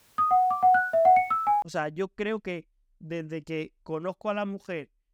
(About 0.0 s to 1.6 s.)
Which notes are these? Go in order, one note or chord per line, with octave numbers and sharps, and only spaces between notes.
D#6
F#5
D6
F#5
F#6
E5
F#5
C#7
E6
G#5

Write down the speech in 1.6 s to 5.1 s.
O sea, yo creo que desde que conozco a la mujer